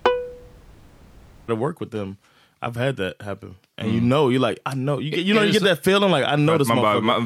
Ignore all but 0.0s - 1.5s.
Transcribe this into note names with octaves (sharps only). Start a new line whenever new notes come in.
B4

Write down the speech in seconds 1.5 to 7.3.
to work with them. I've had that happen, and you mm. know, you're like, I know, you get, you know, you get that feeling like I know this man bara, motherfucker.